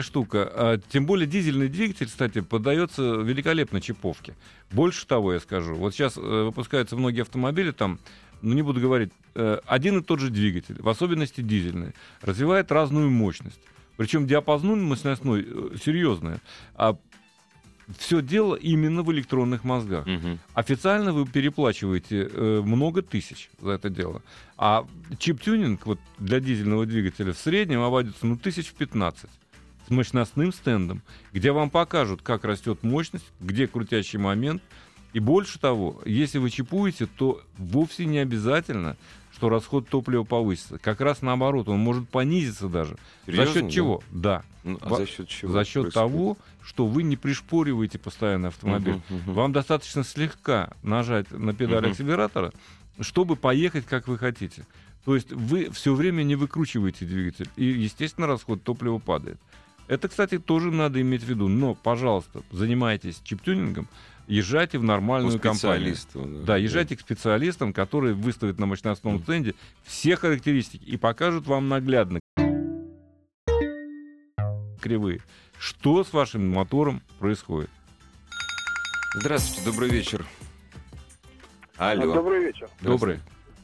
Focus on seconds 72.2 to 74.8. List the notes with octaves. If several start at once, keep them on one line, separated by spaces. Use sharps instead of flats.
F2 D3 D4 E4
D2 A#4 A#6
D4 A#6
G#2